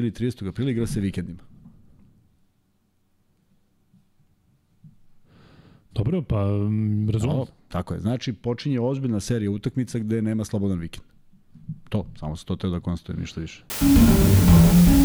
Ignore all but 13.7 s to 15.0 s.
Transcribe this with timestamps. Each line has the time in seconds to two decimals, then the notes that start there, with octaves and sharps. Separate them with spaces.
13.81 C#4
13.96 A#3
14.07 G3
14.21 G1
14.33 F2
14.48 E2
14.66 F3
14.87 C#4